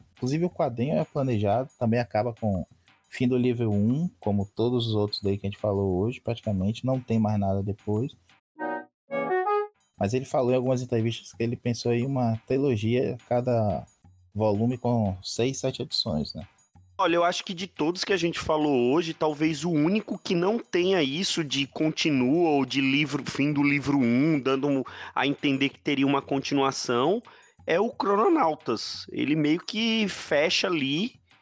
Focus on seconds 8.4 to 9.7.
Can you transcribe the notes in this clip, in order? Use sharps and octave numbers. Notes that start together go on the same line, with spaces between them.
A#2 F#3 B3 D#4
E2 C#3 E3 A#3 C#4 C#5
F#4
G#4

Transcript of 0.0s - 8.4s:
Inclusive, o quadrinho é planejado, também acaba com Fim do livro 1, como todos os outros daí que a gente falou hoje, praticamente não tem mais nada depois.